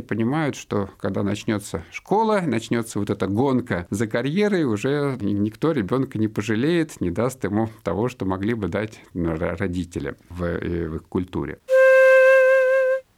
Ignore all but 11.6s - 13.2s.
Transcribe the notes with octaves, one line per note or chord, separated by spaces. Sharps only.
C5